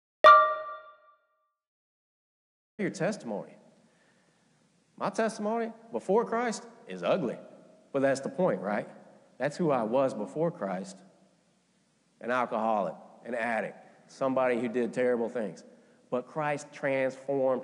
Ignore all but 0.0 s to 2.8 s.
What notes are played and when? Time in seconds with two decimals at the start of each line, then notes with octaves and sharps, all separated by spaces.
0.24 D#5 D6 F6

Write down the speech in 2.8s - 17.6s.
your testimony. My testimony before Christ is ugly, but that's the point, right? That's who I was before Christ an alcoholic, an addict, somebody who did terrible things. But Christ transformed